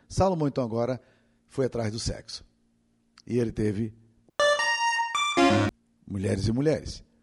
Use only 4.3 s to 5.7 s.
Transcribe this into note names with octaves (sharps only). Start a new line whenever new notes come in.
D5
A#5
D6
C#4 F4
G#2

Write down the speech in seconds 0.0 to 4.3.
Salomão, então, agora foi atrás do sexo. E ele teve